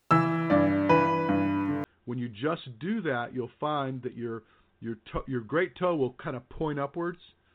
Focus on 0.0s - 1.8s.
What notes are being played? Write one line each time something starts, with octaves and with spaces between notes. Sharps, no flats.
E3 E6
G2 D5
E3 B4
G2
D3